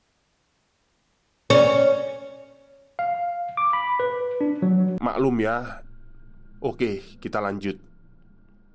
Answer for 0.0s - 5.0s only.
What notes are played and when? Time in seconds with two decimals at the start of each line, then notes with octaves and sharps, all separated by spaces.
1.50 C#4
2.99 F5
3.57 D6
3.73 B5
4.00 B4
4.41 D4
4.62 F#3